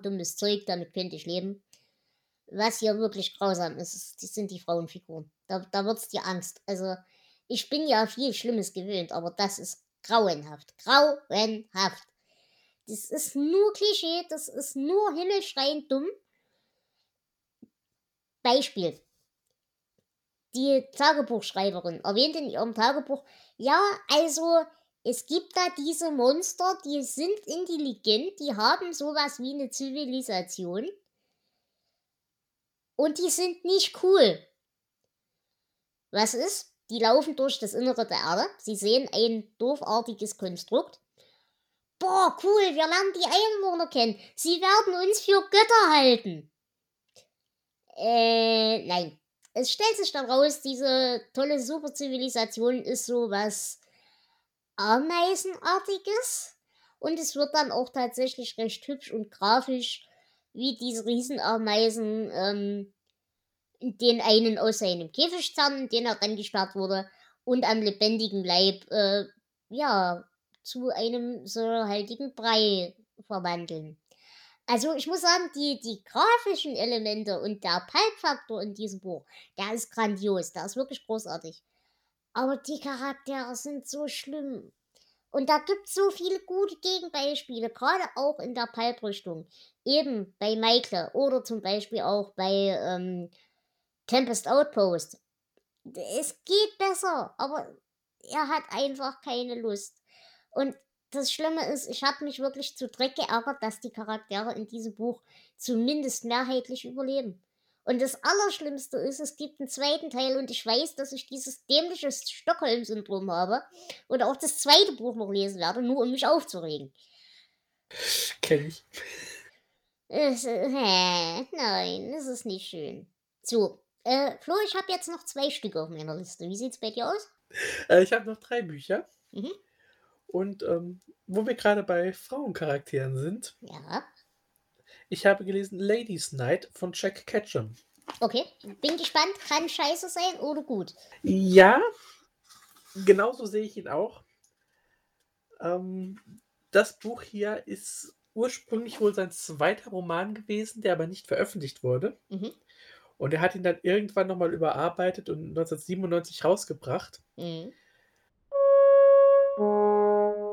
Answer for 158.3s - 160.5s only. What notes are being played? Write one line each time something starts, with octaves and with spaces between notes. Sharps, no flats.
C#5
G#3